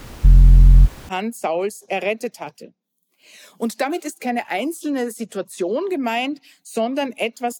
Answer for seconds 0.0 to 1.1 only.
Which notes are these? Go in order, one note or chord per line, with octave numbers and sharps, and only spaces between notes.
F1